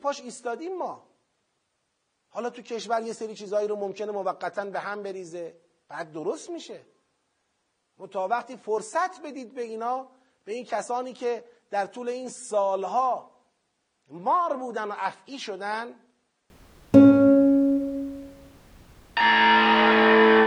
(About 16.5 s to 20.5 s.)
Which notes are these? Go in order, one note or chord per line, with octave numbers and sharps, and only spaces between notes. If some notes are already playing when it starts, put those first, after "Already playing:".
C#4
A2 A#5